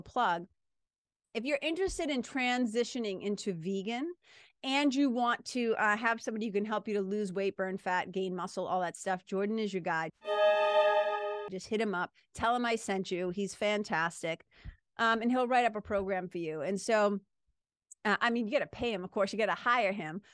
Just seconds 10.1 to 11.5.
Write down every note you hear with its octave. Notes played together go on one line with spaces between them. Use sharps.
G#4 D#5 A5